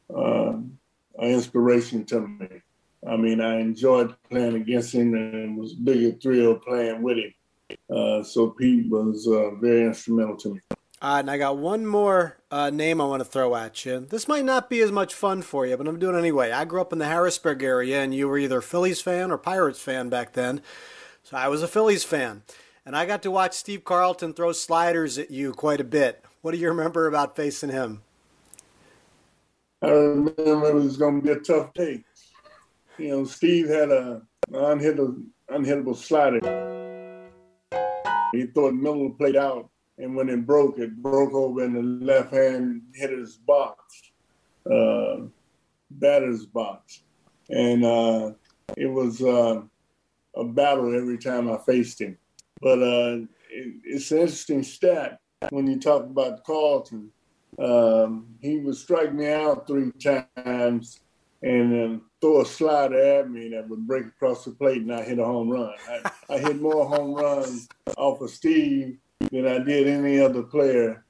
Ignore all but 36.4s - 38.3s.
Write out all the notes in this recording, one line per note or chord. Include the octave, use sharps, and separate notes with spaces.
F#3 B4 E5
C5 F#5 G#5
G#5 A#5 B5 F#6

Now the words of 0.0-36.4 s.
an inspiration to me. I mean, I enjoyed playing against him and it was a bigger thrill playing with him. Uh, so Pete was uh, very instrumental to me. Uh, and I got one more uh, name I want to throw at you. This might not be as much fun for you, but I'm doing it anyway. I grew up in the Harrisburg area, and you were either Phillies fan or Pirates fan back then. So I was a Phillies fan. And I got to watch Steve Carlton throw sliders at you quite a bit. What do you remember about facing him? I remember it was going to be a tough day. You know, Steve had a unhittable, unhittable slider.